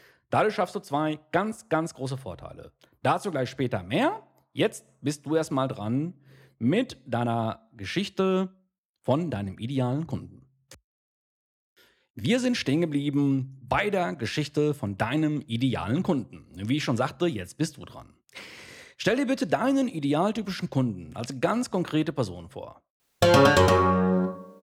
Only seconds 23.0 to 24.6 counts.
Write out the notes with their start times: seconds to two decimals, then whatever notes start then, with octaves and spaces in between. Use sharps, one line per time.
23.22 F3
23.34 C#3
23.45 D3
23.57 F#2
23.68 F#2